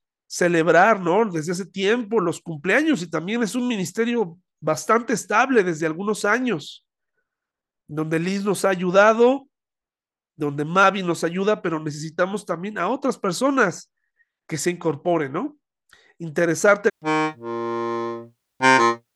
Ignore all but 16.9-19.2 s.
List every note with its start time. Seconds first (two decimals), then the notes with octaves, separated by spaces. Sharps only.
17.04 D#3
17.36 A#2
18.63 C3
18.78 A#2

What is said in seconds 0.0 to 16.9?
celebrar, ¿no? Desde hace tiempo los cumpleaños y también es un ministerio bastante estable desde algunos años, donde Liz nos ha ayudado, donde Mavi nos ayuda, pero necesitamos también a otras personas que se incorporen, ¿no? Interesarte